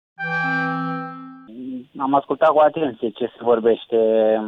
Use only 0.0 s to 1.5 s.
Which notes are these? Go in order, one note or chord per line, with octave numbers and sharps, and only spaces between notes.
E3 G5
C4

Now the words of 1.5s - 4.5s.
am ascultat cu atenție ce se vorbește.